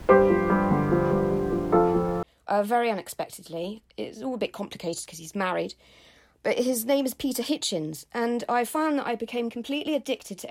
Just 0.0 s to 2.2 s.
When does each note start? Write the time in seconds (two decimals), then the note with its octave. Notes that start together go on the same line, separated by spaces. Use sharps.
0.09 G2 G4 C5
0.30 F3
0.50 G2
0.70 D3
0.91 F3
1.11 G2
1.31 G2
1.52 F3
1.72 F2 F4 A4
1.94 F3